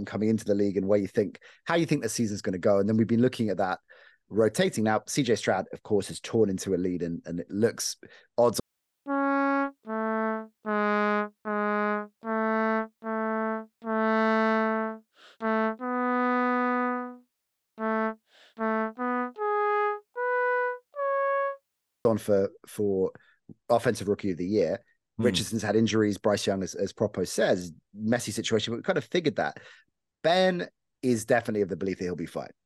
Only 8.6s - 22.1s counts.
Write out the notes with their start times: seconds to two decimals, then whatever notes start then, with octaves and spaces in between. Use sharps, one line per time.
9.09 C#4
9.87 A3
10.67 G#3
11.46 G#3
12.25 A3
13.05 A3
13.84 A3
15.42 A3
15.81 B3
17.80 A3
18.59 A3
18.99 B3
19.38 G#4
20.18 B4
20.96 C#5